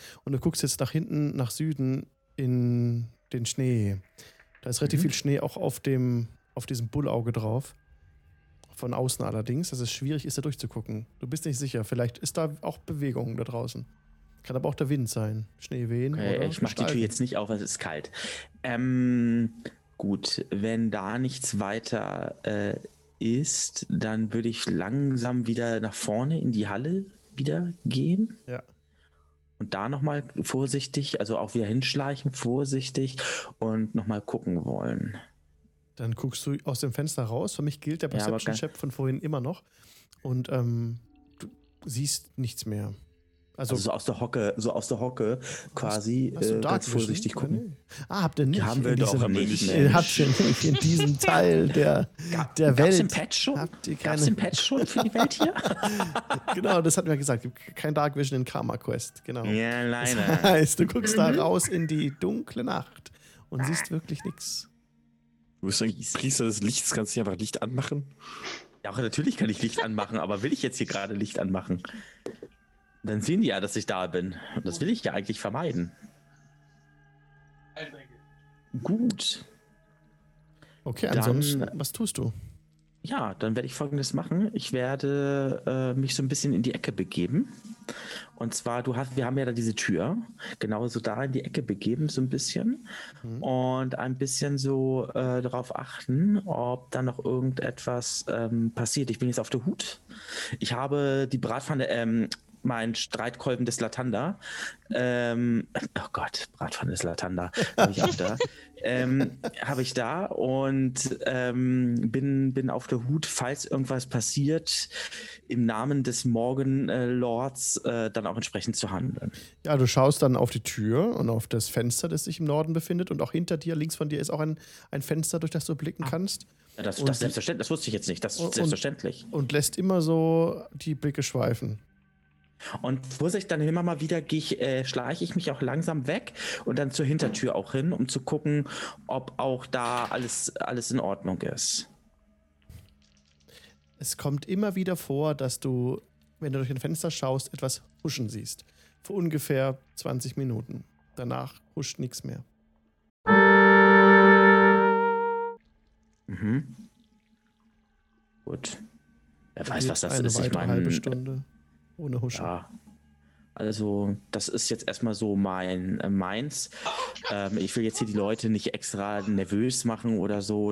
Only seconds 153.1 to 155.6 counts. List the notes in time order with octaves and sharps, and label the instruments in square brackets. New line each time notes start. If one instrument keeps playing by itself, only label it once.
[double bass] G3 [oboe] A4 [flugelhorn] A#4